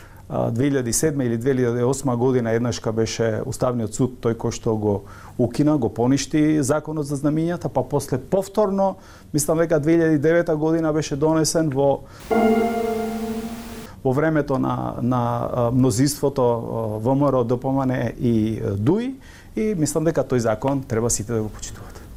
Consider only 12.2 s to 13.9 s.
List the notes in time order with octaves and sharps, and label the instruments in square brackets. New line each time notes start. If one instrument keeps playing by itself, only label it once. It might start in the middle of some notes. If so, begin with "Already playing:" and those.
[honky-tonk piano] A3 A#3 G4 F5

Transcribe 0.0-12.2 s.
2007 или 2008 година еднашка беше Уставниот суд тој кој што го укина, го поништи законот за знамињата, па после повторно, мислам дека 2009 година беше донесен во